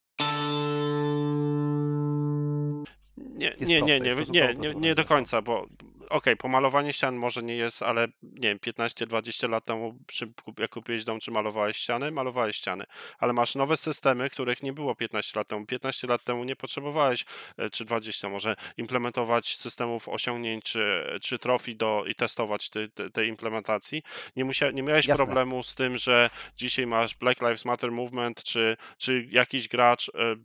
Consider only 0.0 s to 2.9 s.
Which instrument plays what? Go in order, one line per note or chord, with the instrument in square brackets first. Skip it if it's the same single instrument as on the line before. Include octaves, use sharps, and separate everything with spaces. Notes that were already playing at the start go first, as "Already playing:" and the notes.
[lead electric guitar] D3 A4